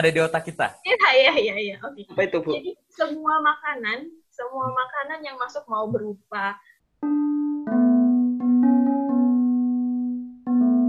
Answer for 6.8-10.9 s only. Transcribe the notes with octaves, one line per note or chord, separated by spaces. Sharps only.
D4
A3
B3
B3
C#4
C#4
B3
B3
A3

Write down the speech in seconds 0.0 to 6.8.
ada di otak kita. Iya, iya, iya, iya. Oke. Apa itu, Bu? Jadi semua makanan, semua makanan yang masuk mau berupa